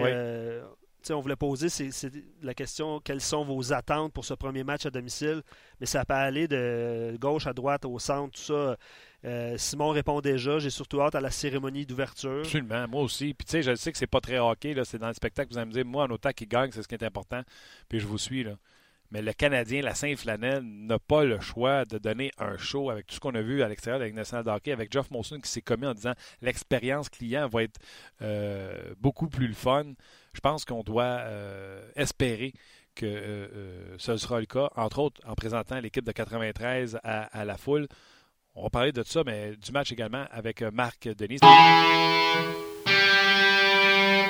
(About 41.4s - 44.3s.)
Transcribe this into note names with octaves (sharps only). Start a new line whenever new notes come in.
E3 E4 G#4 G#5
G3